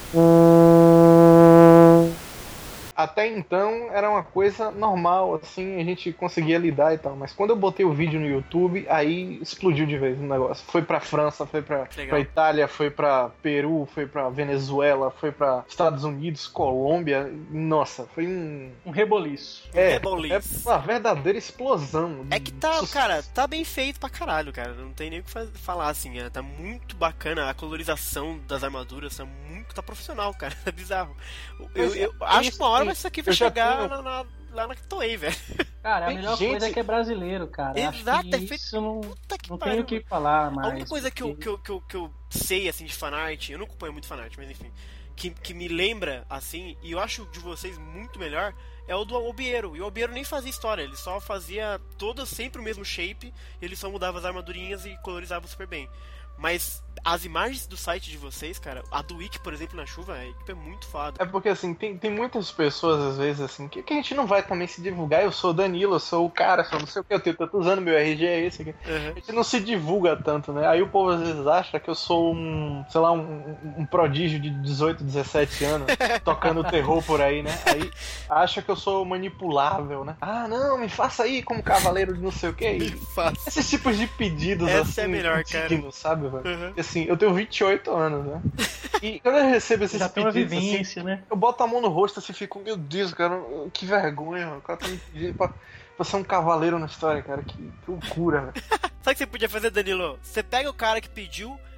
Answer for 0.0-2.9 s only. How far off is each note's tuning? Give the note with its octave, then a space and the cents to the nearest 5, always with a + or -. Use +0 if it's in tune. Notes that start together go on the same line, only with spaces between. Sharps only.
E3 +25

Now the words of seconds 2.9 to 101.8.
Até então era uma coisa normal, assim, a gente conseguia lidar e tal. Mas quando eu botei o vídeo no YouTube, aí explodiu de vez o negócio. Foi pra França, foi pra, pra Itália, foi pra Peru, foi pra Venezuela, foi pra Estados Unidos, Colômbia. Nossa, foi um. Um reboliço. É, reboliço. é uma verdadeira explosão. É que tá, cara, tá bem feito pra caralho, cara. Não tem nem o que falar, assim. É, tá muito bacana. A colorização das armaduras tá muito. tá profissional cara. É bizarro. Eu, eu acho que uma hora isso aqui vai chegar na, na, lá na Toei, velho. Cara, a melhor gente... coisa é que é brasileiro, cara. Exato, é feito. Isso não, não tenho o que falar, mas. A única coisa que eu, que, eu, que, eu, que eu sei, assim, de fanart, eu não acompanho muito fanart, mas enfim. Que, que me lembra, assim, e eu acho de vocês muito melhor, é o do Albiero. E o Albiero nem fazia história, ele só fazia todas sempre o mesmo shape, ele só mudava as armadurinhas e colorizava super bem. Mas as imagens do site de vocês, cara, a do Wiki, por exemplo, na chuva, a equipe é muito foda. É porque, assim, tem, tem muitas pessoas, às vezes, assim, que, que a gente não vai também se divulgar. Eu sou o Danilo, eu sou o cara, sou não sei o que, eu tô usando meu RG, é esse aqui. Uhum. A gente não se divulga tanto, né? Aí o povo, às vezes, acha que eu sou um, sei lá, um, um prodígio de 18, 17 anos, tocando terror por aí, né? Aí acha que eu sou manipulável, né? Ah, não, me faça aí como cavaleiro de não sei o que. Me faça. Esses tipos de pedidos, Essa assim, é melhor, cara. sabe, velho? Uhum assim, eu tenho 28 anos, né? E quando eu recebo esses Já tem uma pedidos, vivência, assim, né? eu boto a mão no rosto assim, fico, meu Deus, cara, que vergonha, mano. o cara tá me pedindo pra, pra ser um cavaleiro na história, cara, que, que loucura, velho. Sabe o que você podia fazer, Danilo? Você pega o cara que pediu,